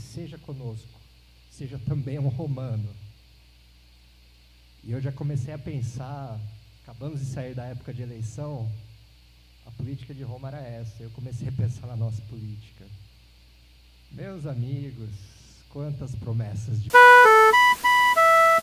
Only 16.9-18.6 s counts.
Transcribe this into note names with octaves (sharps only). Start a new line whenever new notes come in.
B4
A4
B5
B5
E5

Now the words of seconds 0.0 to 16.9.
seja conosco, seja também um romano. E eu já comecei a pensar, acabamos de sair da época de eleição, a política de Roma era essa. Eu comecei a pensar na nossa política. Meus amigos, quantas promessas de